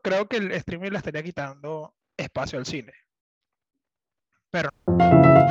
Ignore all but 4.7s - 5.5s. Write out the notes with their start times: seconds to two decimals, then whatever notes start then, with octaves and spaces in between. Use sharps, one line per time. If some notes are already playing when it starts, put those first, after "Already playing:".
4.88 F2
5.00 F5
5.11 C#3 E3 E5
5.23 E5
5.36 F5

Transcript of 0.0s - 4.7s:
creo que el streaming le estaría quitando espacio al cine. Pero